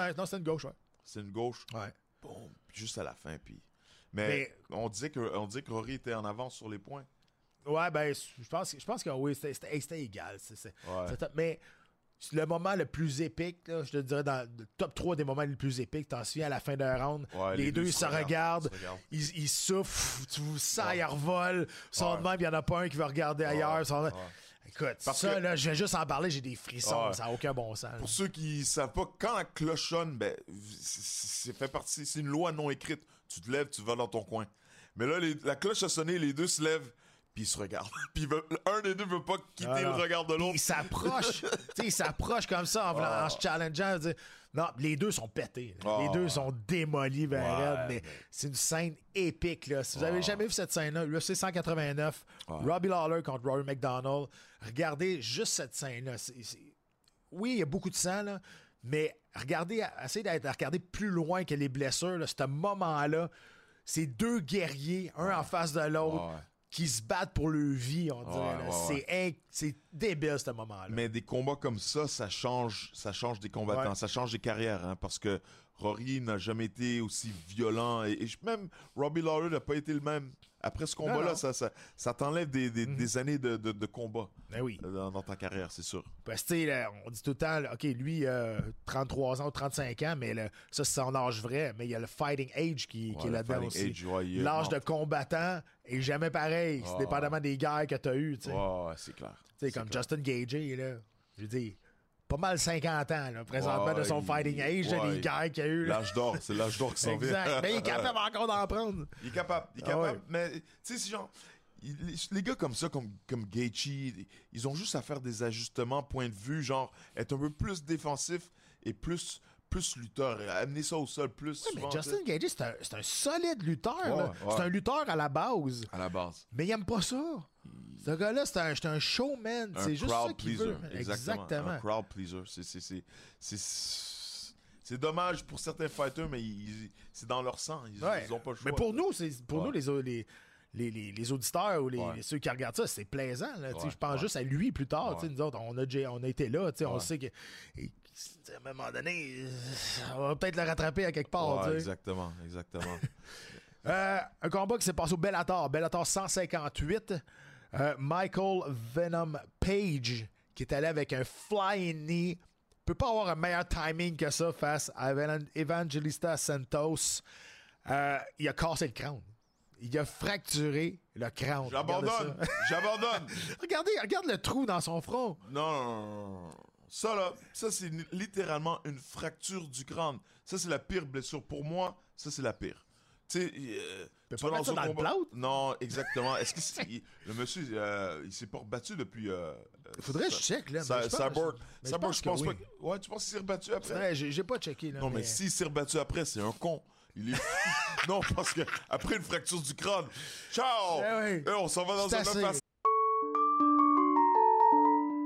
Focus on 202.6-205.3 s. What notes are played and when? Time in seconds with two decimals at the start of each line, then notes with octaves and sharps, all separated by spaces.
202.85 A4 C#6
203.22 D4
203.35 D6
203.60 D4 D6
203.79 C#6
203.97 F#4 C6
204.16 A#5
204.35 A4 A5
204.60 A#5
204.72 D4
204.85 B5
205.10 D4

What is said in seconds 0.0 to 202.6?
non, c'est une gauche, ouais. C'est une gauche, Ouais. puis juste à la fin, puis. Mais, Mais- on disait que on disait que Rory était en avance sur les points. Ouais, ben, je pense, je pense que oui, c'était- égal. Ouais. c'était- mais le moment le plus épique, là, je te dirais dans le top 3 des moments les plus épiques, t'en souviens à la fin d'un round, Ouais, les, deux, se regardent, se regardent. ils, ils souffrent, tu vous sens, Ouais. ils revolent, sont de même, il y en a pas un qui va regarder ailleurs. sont-. Écoute, Parce ça, que- là, je vais juste en parler, j'ai des frissons, ça n'a aucun bon sens. là. Pour ceux qui savent pas, quand la cloche sonne, ben, c'est c'est fait partie, c'est une loi non écrite. Tu te lèves, tu vas dans ton coin. Mais là, les- la cloche a sonné, les deux se lèvent, puis ils se regardent. Puis un des deux veut pas quitter Ah, le regard de l'autre. Ils s'approchent. ils s'approchent comme ça en, se challengeant. dire, Non, les deux sont pétés. Les Ah. deux sont démolis vers Ouais, raide, mais mais- c'est une scène épique. Là. Si vous avez jamais vu cette scène-là, UFC 189, Robbie Lawler contre Rory McDonald, regardez juste cette scène-là. Oui, il y a beaucoup de sang, là, mais regardez, essayez d'être- de regarder plus loin que les blessures. Là, ce moment-là, c'est deux guerriers, un en face de l'autre, Ouais. qui se battent pour leur vie, on dirait. Ouais, c'est débile, ce moment-là. Mais des combats comme ça, ça change, ça change des combattants, ça change des carrières, hein, parce que Rory n'a jamais été aussi violent et, même Robbie Lawler n'a pas été le même. Après ce combat-là, ça, ça, ça t'enlève des, des, des années de, de, de combat Ben oui. dans, dans ta carrière, c'est sûr. Parce que, sais, là, on dit tout le temps, là, OK, lui, euh, 33 ans ou 35 ans, mais ça, c'est son âge vrai. Mais il y a le fighting age qui, est là-dedans aussi. ouais, L'âge de combattant est jamais pareil. C'est dépendamment des guerres que tu as eues. Ouais, c'est clair. Tu sais, comme Justin Gagey, là, je veux dire, pas mal 50 ans, là, présentement, Ouais, de son il- fighting age, ouais, les guerres qu'il y a eu. L'âge d'or, c'est l'âge d'or qui s'en vient. Exact. Mais il est capable encore d'en prendre. Il est capable, il est Ah capable. ouais. Mais, tu sais, c'est genre, les, les gars comme ça, comme, comme Gaethje, ils ont juste à faire des ajustements, point de vue, genre, être un peu plus défensif et plus, plus lutteur, amener ça au sol plus Mais souvent. Justin tu sais. Gagey, c'est un, c'est un solide lutteur. Ouais, ouais. C'est un lutteur à la base. À la base. Mais il aime pas ça. Ce gars-là, c'est un, c'est un showman. Un C'est juste ça qu'il veut. Exactement. Exactement. Un crowd pleaser. C'est- c'est- c'est- dommage pour certains fighters, mais ils- c'est dans leur sang. Ils, Ouais. ils ont pas le choix. Mais pour nous, c'est pour Ouais. nous les, les, les, les, les auditeurs ou les, Ouais. ceux qui regardent ça, c'est plaisant. Là, Ouais, je pense ouais. juste à lui plus tard. Ouais. Nous autres, on a, on a été là. On Ouais. sait que. À un moment donné, euh, on va peut-être le rattraper à quelque part. Ouais, exactement, exactement. Euh, un combat qui s'est passé au Bellator. Bellator 158. Euh, Michael Venom Page, qui est allé avec un flying knee. Peut pas avoir un meilleur timing que ça face à Evan- Evangelista Santos. Euh, il a cassé le crâne. Il a fracturé le crâne. J'abandonne, j'abandonne. Regardez, regarde le trou dans son front. Non, Ça, là, ça, c'est littéralement une fracture du crâne. Ça, c'est la pire blessure. Pour moi, ça, c'est la pire. Tu sais, euh, tu ça un dans le combat- plâtre? Non, exactement. Est-ce que le monsieur, euh, il s'est pas rebattu depuis. euh, Il faudrait que je check, là. ça- Cyborg, je pense que pas. Ouais, tu penses qu'il s'est rebattu après? J'ai j'ai pas checké. Là, Non, mais, s'il s'est rebattu après, c'est un con. Il est Non, parce que après une fracture du crâne, ciao! Eh oui. Eh, on s'en va dans un 9 à assez.